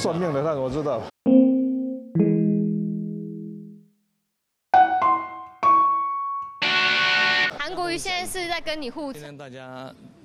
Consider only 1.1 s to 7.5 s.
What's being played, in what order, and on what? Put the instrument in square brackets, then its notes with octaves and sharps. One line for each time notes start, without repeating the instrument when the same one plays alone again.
[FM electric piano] A#3 C4
E3 G#3
[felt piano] F#5
C6
C#6
[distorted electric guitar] D4 F#4